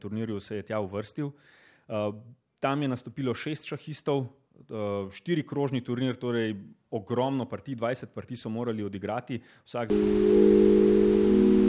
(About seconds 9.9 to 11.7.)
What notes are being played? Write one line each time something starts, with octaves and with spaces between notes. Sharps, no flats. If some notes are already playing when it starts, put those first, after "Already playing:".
Already playing: G#3 D#4 F#4 G#4
F#4
G#4
G#3 D#4 F#4 A#4
G#3 B3 D#4 F#4